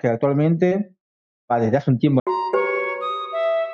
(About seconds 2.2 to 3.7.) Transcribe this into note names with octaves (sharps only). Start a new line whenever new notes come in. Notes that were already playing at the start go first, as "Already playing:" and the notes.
F#4 A#5
G4 B4 C#5
D#6
E5